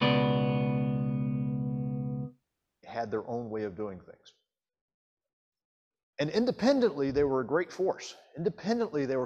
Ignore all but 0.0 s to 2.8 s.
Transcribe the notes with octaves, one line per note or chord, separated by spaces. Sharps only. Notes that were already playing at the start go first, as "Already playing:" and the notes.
C#2 B2 B3 D5